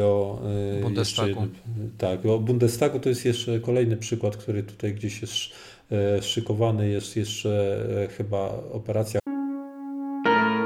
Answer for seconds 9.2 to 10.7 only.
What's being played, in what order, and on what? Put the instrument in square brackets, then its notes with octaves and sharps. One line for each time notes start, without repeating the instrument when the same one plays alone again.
[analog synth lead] C#4
[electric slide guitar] A2 [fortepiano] A#4